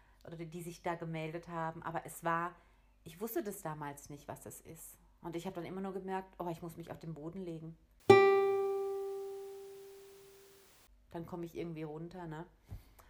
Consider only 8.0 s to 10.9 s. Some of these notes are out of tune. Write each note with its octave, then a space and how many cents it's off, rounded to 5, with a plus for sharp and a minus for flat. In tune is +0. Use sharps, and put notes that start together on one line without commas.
G4 +5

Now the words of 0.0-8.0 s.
oder die sich da gemeldet haben. Aber es war, ich wusste das damals nicht, was das ist. Und ich habe dann immer nur gemerkt, oh, ich muss mich auf den Boden legen.